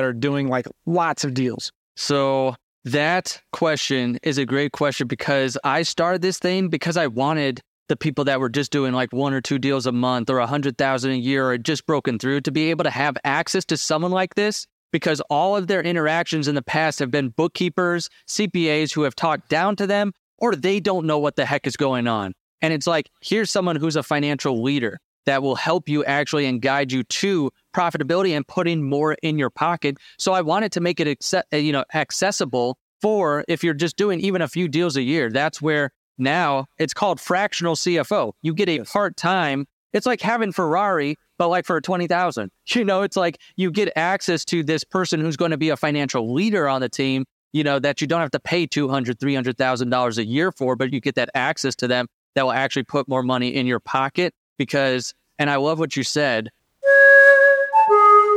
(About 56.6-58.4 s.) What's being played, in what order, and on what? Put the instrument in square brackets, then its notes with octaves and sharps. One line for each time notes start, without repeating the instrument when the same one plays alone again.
[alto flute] C#5
A5
G#4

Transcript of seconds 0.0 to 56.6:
are doing like lots of deals? So that question is a great question because I started this thing because I wanted the people that were just doing like one or two deals a month or a hundred thousand a year or just broken through to be able to have access to someone like this because all of their interactions in the past have been bookkeepers, CPAs who have talked down to them, or they don't know what the heck is going on. And it's like, here's someone who's a financial leader that will help you actually and guide you to profitability and putting more in your pocket. So I wanted to make it acce- uh, you know accessible for if you're just doing even a few deals a year. That's where now it's called fractional CFO. You get a part-time. It's like having Ferrari but like for 20,000. You know, it's like you get access to this person who's going to be a financial leader on the team, you know, that you don't have to pay 200, $300,000 a year for, but you get that access to them that will actually put more money in your pocket because, and I love what you said.